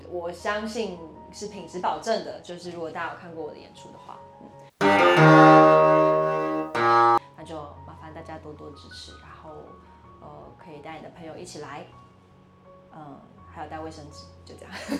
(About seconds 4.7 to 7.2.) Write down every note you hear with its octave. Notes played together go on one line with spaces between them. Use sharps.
G2 G3
F2 F3
D#2 D#3
A#2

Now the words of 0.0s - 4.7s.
我相信是品质保证的。就是如果大家有看过我的演出的话，嗯，